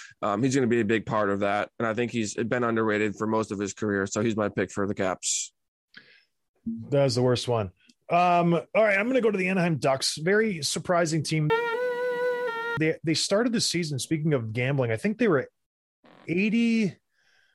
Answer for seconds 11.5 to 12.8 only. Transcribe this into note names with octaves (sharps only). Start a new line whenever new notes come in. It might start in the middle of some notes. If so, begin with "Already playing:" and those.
Already playing: A#4
B4
A#4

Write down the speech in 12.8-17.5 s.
They they started the season. Speaking of gambling, I think they were 80,